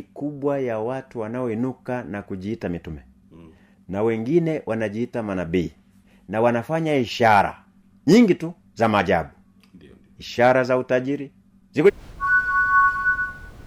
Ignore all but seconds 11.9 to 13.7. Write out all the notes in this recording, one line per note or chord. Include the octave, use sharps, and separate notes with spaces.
C#6 F#6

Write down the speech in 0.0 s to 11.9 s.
kubwa ya watu wanaoinuka na kujiita mitume. Mm. na wengine wanajiita manabii. Na wanafanya ishara nyingi tu za maajabu. Ishara za utajiri ziko